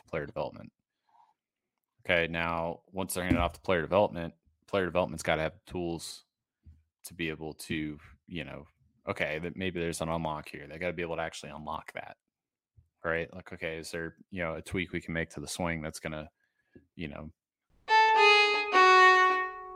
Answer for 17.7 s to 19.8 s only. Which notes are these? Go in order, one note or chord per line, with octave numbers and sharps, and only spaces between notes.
A4
G#4
F#4